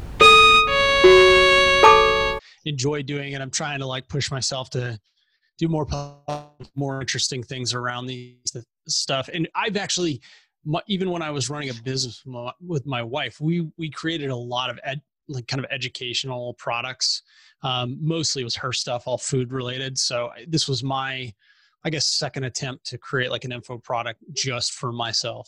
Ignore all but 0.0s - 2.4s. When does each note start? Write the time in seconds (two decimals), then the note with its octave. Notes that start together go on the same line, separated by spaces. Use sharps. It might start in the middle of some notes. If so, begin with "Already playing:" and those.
0.21 A4 D#6
0.69 C#5
1.04 F#4
1.83 A4 A5 D6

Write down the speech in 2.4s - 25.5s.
enjoy doing it. I'm trying to like push myself to do more more interesting things around these stuff. And I've actually, even when I was running a business with my wife, we we created a lot of ed, like kind of educational products. Um, mostly was her stuff, all food related. So this was my I guess second attempt to create like an info product just for myself.